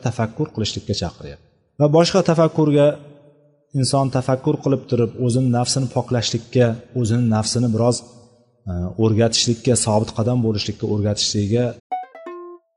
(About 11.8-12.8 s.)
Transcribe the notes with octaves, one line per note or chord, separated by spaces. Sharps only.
F#5
C5
E5
F4